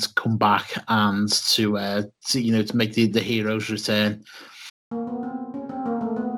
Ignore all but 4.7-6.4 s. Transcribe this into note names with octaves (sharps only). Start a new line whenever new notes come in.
A#3
B3
C4
C#4
C4
A#3
A3
B3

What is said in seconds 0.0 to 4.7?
to come back and to uh, to you know to make the the heroes return.